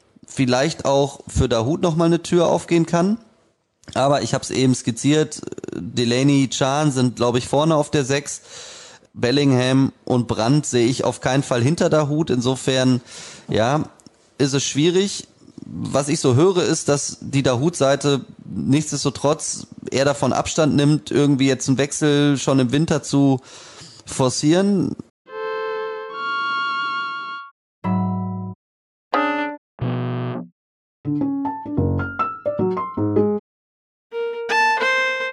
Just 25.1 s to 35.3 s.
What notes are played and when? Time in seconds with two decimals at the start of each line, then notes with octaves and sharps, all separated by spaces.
25.31 A4 C5
26.14 C#6 F6
27.84 G#2 F#3 E5 B5
29.14 C#3 D4
29.81 B2 F3 B3
31.05 D3
31.21 C#4
31.45 A5
31.66 D4
31.77 F#1
31.99 F6
32.19 E6
32.46 D5
32.59 F#3
32.77 C6
32.97 G#2
33.16 G#3
34.12 A#4
34.49 A5
34.79 C5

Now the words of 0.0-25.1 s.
vielleicht auch für Dahut nochmal eine Tür aufgehen kann. Aber ich habe es eben skizziert. Delaney, Chan sind, glaube ich, vorne auf der 6. Bellingham und Brandt sehe ich auf keinen Fall hinter der Hut. Insofern, ja, ist es schwierig. Was ich so höre, ist, dass die Dahut-Seite nichtsdestotrotz eher davon Abstand nimmt, irgendwie jetzt einen Wechsel schon im Winter zu forcieren.